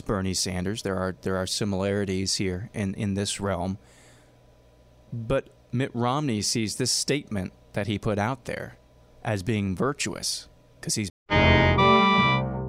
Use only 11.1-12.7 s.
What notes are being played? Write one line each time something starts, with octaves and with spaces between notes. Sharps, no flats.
F1 E2 G#3 D#4
G3 A3 B5 D6
C2